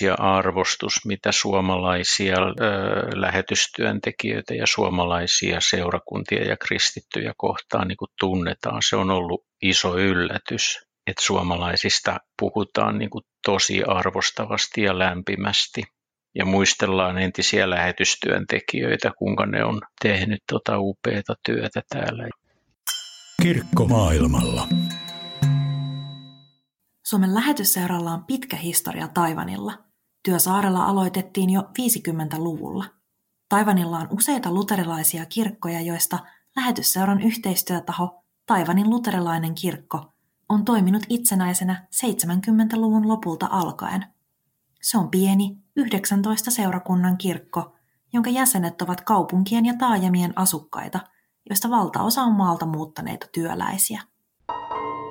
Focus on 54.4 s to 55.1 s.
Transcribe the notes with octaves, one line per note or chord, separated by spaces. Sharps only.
A#5
A#5
C6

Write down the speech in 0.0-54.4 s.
ja arvostus, mitä suomalaisia ö, lähetystyöntekijöitä ja suomalaisia seurakuntia ja kristittyjä kohtaan niin kuin tunnetaan, se on ollut iso yllätys että suomalaisista puhutaan niin kuin tosi arvostavasti ja lämpimästi. Ja muistellaan entisiä lähetystyöntekijöitä, kuinka ne on tehnyt tota upeata työtä täällä. Kirkko maailmalla. Suomen lähetysseuralla on pitkä historia Taivanilla. Työ saarella aloitettiin jo 50-luvulla. Taivanilla on useita luterilaisia kirkkoja, joista lähetysseuran yhteistyötaho Taivanin luterilainen kirkko on toiminut itsenäisenä 70-luvun lopulta alkaen. Se on pieni 19 seurakunnan kirkko, jonka jäsenet ovat kaupunkien ja taajamien asukkaita, joista valtaosa on maalta muuttaneita työläisiä.